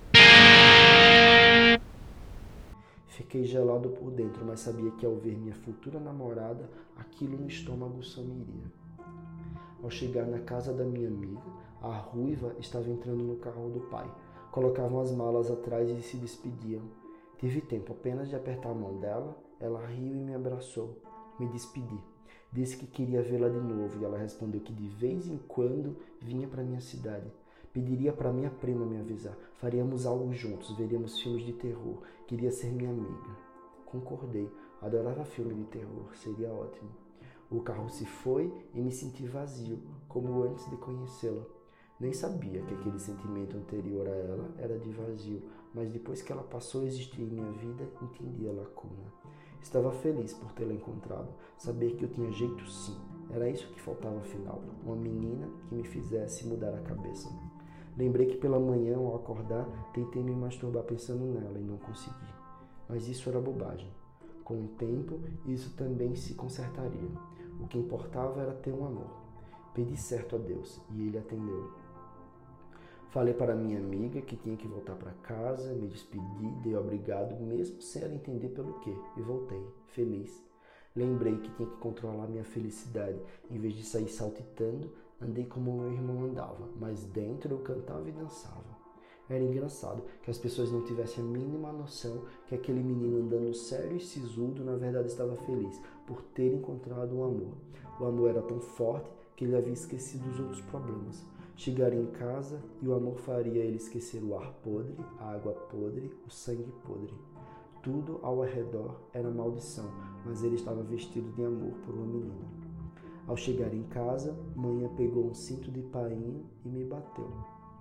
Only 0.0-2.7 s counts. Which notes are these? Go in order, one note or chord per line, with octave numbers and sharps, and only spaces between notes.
A#3 G#4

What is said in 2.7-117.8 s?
Fiquei gelado por dentro, mas sabia que ao ver minha futura namorada, aquilo no estômago sumiria. Ao chegar na casa da minha amiga, a ruiva estava entrando no carro do pai. Colocavam as malas atrás e se despediam. Tive tempo apenas de apertar a mão dela, ela riu e me abraçou. Me despedi. Disse que queria vê-la de novo e ela respondeu que de vez em quando vinha para minha cidade. Pediria para minha prima me avisar. Faríamos algo juntos, veríamos filmes de terror. Queria ser minha amiga. Concordei. Adorava filme de terror, seria ótimo. O carro se foi e me senti vazio, como antes de conhecê-la. Nem sabia que aquele sentimento anterior a ela era de vazio, mas depois que ela passou a existir em minha vida, entendi a lacuna. Estava feliz por tê-la encontrado, saber que eu tinha jeito sim. Era isso que faltava afinal, uma menina que me fizesse mudar a cabeça. Lembrei que pela manhã, ao acordar, tentei me masturbar pensando nela e não consegui. Mas isso era bobagem. Com o tempo, isso também se consertaria. O que importava era ter um amor. Pedi certo a Deus e ele atendeu. Falei para minha amiga que tinha que voltar para casa, me despedi, dei obrigado, mesmo sem ela entender pelo quê, e voltei, feliz. Lembrei que tinha que controlar minha felicidade. Em vez de sair saltitando, andei como meu irmão andava, mas dentro eu cantava e dançava. Era engraçado que as pessoas não tivessem a mínima noção que aquele menino andando sério e sisudo na verdade estava feliz por ter encontrado um amor. O amor era tão forte que ele havia esquecido os outros problemas. Chegaria em casa e o amor faria ele esquecer o ar podre, a água podre, o sangue podre. Tudo ao redor era maldição, mas ele estava vestido de amor por uma menina. Ao chegar em casa, manhã pegou um cinto de painho e me bateu.